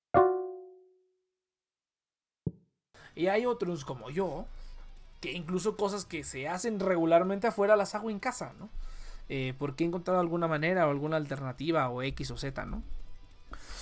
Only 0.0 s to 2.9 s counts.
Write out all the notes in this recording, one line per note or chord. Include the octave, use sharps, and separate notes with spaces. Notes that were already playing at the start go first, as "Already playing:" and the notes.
F4 F#4 D5 F5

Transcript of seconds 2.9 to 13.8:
Y hay otros como yo, que incluso cosas que se hacen regularmente afuera las hago en casa, ¿no? Eh, porque he encontrado alguna manera o alguna alternativa o X o Z, ¿no?